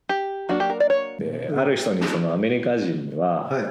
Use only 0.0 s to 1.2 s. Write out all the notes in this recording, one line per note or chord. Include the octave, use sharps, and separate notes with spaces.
G4
F#3 A#3 D4 F#4
G4
A#4
D5
C#5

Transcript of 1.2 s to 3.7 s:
である人にそのアメリカ人にははい。